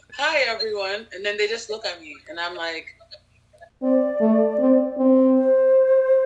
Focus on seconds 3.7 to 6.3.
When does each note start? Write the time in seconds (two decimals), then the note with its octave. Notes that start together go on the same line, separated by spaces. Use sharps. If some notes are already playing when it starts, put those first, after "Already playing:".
3.82 C4 D5
4.20 A3
4.59 C4
4.98 C4
5.38 C5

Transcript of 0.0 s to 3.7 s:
"Hi, everyone," and then they just look at me, and I'm like,